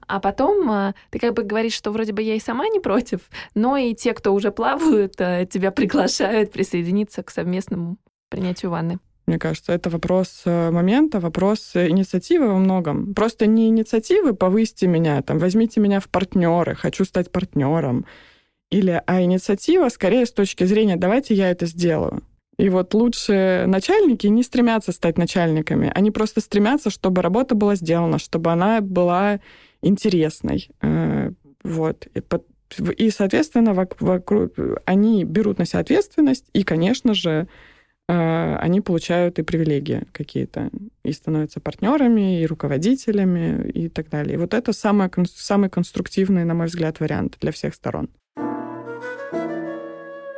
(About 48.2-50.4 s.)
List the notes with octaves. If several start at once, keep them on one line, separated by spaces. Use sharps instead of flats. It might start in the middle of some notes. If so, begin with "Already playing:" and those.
B2 A#3 D4 E4
A#4
B4
C#5
E3 A#3 E4 E5
D5
C#5